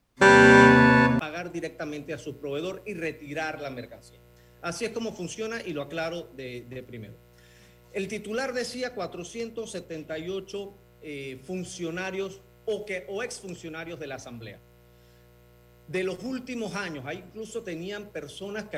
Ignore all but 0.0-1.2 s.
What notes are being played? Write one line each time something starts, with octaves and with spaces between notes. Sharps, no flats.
D#2 C3 G3 B4 C#5 A5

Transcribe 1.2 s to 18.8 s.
pagar directamente a su proveedor y retirar la mercancía. Así es como funciona y lo aclaro de, primero. El titular decía 478 eh, funcionarios o, que, o exfuncionarios de la Asamblea. De los últimos años, ahí incluso tenían personas que